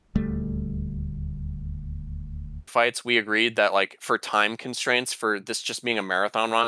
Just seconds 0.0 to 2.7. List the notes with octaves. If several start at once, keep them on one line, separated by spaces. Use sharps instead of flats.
D#1 D2 G3 A3